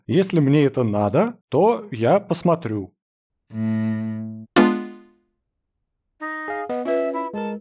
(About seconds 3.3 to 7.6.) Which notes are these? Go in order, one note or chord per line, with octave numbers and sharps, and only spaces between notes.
A2
G#3 B3 D4 F4
D#4
G#4 F5
B3 D#5
C#4 F4 B4 E5
E4
G#3 A#4 A5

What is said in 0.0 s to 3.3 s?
Если мне это надо, то я посмотрю.